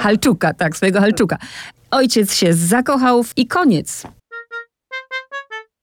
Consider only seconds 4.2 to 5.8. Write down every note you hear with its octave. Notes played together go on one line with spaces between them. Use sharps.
A#4
A#4
C5
C5
C#5
A4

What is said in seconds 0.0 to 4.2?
Halczuka, tak, swojego Halczuka. Ojciec się zakochał i koniec.